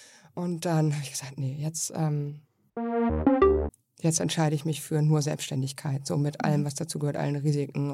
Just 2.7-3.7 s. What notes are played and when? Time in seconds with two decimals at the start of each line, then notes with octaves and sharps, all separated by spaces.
2.77 A#3
3.10 D#2
3.27 C4 C#4
3.42 D2 G4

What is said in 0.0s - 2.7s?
Und dann habe ich gesagt, nee, jetzt, ähm,